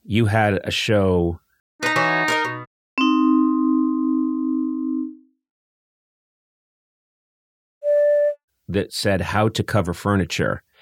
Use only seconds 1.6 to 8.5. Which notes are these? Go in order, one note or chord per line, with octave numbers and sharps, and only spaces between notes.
D#4 B4 A#5
E3 F#4 C#5
A#4 B4 D#5
B2
C4 D#4
D5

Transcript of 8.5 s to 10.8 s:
that said how to cover furniture.